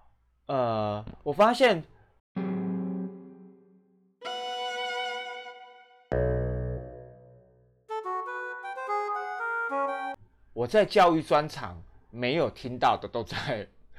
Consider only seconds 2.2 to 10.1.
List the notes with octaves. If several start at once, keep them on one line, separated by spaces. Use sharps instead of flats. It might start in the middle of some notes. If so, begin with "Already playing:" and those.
F#3 C4 G4 G#4
B4 F#5
B1
A4
F#4
B4
G5
C5
G#4
F#5
A#4
C#4
G5